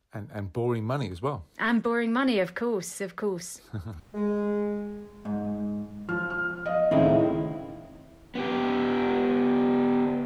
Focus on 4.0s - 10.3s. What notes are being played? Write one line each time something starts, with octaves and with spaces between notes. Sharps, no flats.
G#3
G#2
F3 F6
F6
D#5 F5
C#2 A2 D#3 C4 D#4 E4
B3 G4